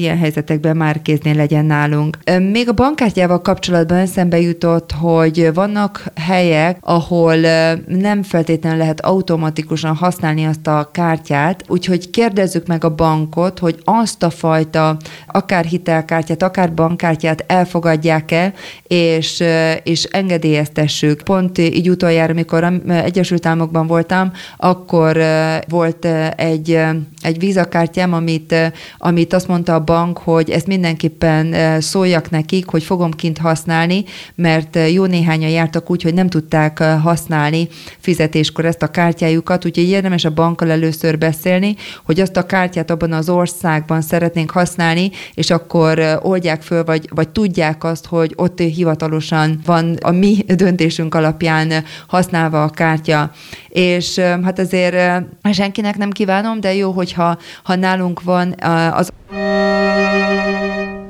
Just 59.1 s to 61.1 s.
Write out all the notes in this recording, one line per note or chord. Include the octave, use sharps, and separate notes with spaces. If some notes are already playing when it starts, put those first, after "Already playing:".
G3 D#5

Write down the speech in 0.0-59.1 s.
ilyen helyzetekben már kéznél legyen nálunk. Még a bankkártyával kapcsolatban eszembe jutott, hogy vannak helyek, ahol nem feltétlenül lehet automatikusan használni azt a kártyát, úgyhogy kérdezzük meg a bankot, hogy azt a fajta akár hitelkártyát, akár bankkártyát elfogadják-e, és, és engedélyeztessük. Pont így utoljára, amikor Egyesült Államokban voltam, akkor volt egy, egy vízakártyám, amit, amit azt mondta a bank, hogy ezt mindenképpen szóljak nekik, hogy fogom kint használni, mert jó néhányan jártak úgy, hogy nem tudták használni fizetéskor ezt a kártyájukat, úgyhogy érdemes a bankkal először beszélni, hogy azt a kártyát abban az országban szeretnénk használni, és akkor oldják föl, vagy, vagy tudják azt, hogy ott hivatalosan van a mi döntésünk alapján használva a kártya. És hát azért senkinek nem kívánom, de jó, hogyha ha nálunk van az